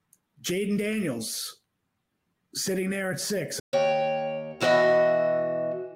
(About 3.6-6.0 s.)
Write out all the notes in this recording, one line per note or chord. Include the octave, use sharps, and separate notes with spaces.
D#2 C#5 G5
B2 E3 F#4 A#4 D#5 E5